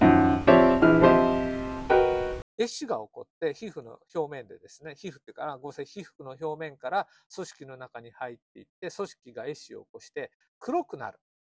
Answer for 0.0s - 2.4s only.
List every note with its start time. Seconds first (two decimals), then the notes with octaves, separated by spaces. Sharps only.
0.01 F#2 D#3 F3
0.47 F3 C4 G4 C#5 D5 E5
0.82 A#1 E3 E4 F6
1.01 F3 C4 G4 C5 D#5 E5
1.90 F#4 A#4 B4 D#5 G5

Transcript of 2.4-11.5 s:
壊死が起こって、皮膚の表面でですね、皮膚っていうか、合成皮膚の表面から組織の中に入っていって、組織が壊死を起こして黒くなる。